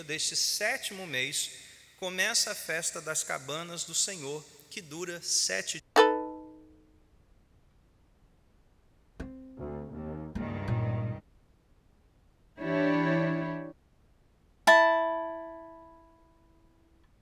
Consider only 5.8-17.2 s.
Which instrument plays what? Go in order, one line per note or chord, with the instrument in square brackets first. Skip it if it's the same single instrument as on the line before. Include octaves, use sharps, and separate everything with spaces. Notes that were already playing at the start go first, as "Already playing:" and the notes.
[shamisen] D#4 A4 B4
[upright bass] C4
[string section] D2
D#2
[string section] C#2 G2 D#3 [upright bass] A#3
[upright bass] A#2
[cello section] E3 D4 E4 G4 C#5
[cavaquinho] E4 A5